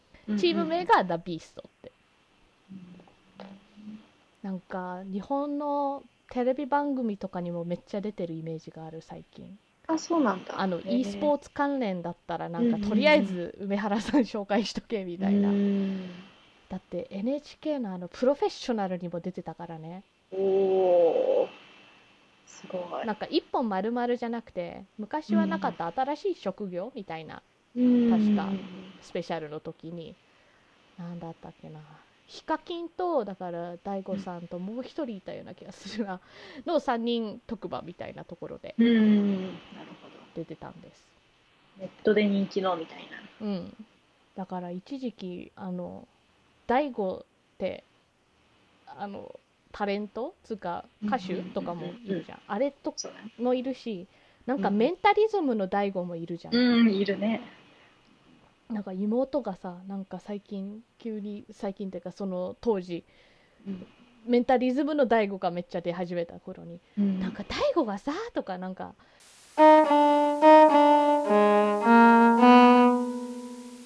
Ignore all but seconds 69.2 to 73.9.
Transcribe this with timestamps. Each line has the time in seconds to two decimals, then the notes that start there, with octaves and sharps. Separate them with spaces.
69.58 D#4
69.86 D4
70.43 D#4
70.71 D4
71.27 G#3
71.84 A#3
72.40 B3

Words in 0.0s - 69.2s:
うんチーム名が The Beast って。なんか、日本のテレビ番組とかにもめっちゃ出てるイメージがある、最近。あ、そうなんだ。あの、e スポーツツ関連だったら、なんか、うんとりあえず梅原さん紹介しとけ、みたいな。だって NHK のあの、プロフェッショナルにも出てたからね。おー。すごい。なんか一本丸々じゃなくて、昔はなかった新しい職業みたいなうん確かスペシャルの時に、なんだったっけな。ヒカキンと、だから大悟さんともう一人いたような気がするな。の3人特番みたいなところでうん。なるほど。出てたんです。ネットで人気のみたいな。うん。だから一時期、あの、大悟って、あの、タレント？つうか歌手？とかもいるじゃん。あれと。もいるし、なんかうんメンタリズムの大悟もいるじゃん。うん、いるね。なんか妹がさ、なんか最近、急に、最近っていうかその当時、うんメンタリズムの大悟がめっちゃ出始めた頃に、うんなんか大悟がさ、とかなんか、